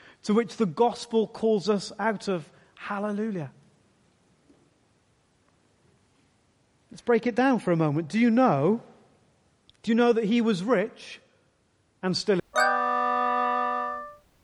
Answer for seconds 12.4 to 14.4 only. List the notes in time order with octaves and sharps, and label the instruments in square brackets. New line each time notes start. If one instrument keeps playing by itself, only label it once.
[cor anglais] B3 [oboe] D5 [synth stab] D#5 F#5 G5